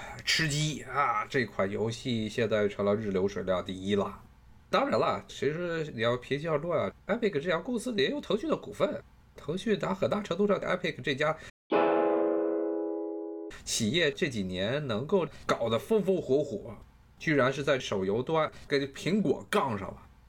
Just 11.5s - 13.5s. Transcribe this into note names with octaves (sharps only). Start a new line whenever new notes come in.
E4 G#4 B4 C5 D5 E5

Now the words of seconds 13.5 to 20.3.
企业这几年能够搞得风风火火，居然是在手游端跟苹果杠上了。